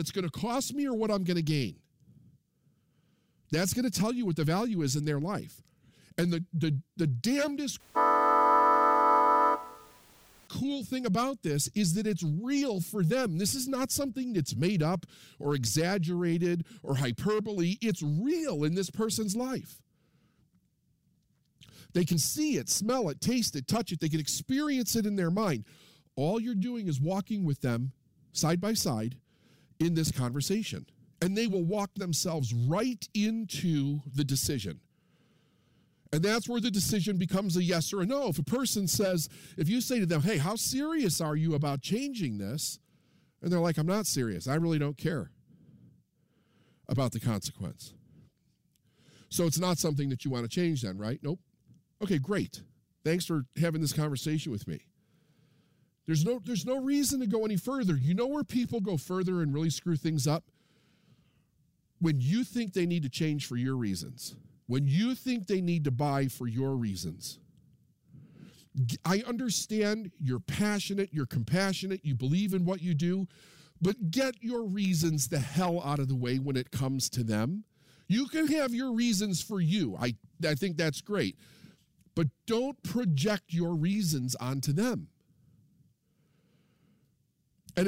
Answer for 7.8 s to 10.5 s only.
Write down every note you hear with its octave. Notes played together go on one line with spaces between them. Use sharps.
B3 D4 E4 A4